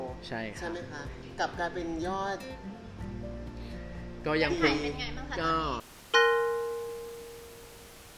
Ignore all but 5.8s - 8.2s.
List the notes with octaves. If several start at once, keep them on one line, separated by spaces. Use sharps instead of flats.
A#4 G#5 C6 F#6 A#6